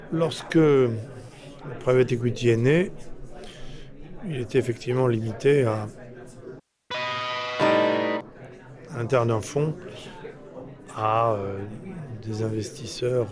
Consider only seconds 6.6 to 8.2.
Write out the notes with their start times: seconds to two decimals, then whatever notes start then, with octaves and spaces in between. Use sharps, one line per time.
6.91 B4 D#5
7.59 A2 G3 D#4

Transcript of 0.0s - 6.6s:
lorsque le private equity est né, il était effectivement limité à,